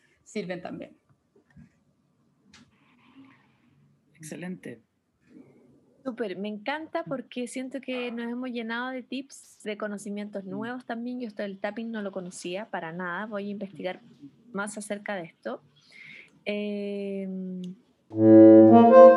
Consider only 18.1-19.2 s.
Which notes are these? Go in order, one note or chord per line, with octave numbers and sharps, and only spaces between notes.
A2
A#3
C5